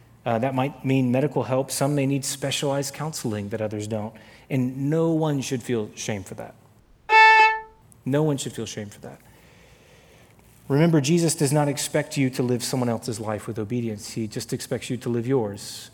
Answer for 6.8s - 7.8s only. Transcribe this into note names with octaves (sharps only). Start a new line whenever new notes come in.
A4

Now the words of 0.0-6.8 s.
Uh, that might mean medical help. Some may need specialized counseling that others don't. And no one should feel shame for that.